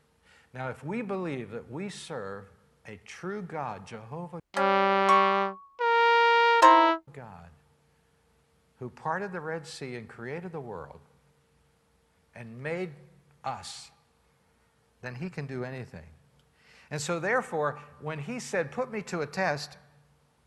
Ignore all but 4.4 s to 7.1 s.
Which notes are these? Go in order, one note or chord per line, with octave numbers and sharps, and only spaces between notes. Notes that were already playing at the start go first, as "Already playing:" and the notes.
G3 C#4
C#6
A#4
D#3 E4 C5 A#5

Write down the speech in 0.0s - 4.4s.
Now, if we believe that we serve a true God, Jehovah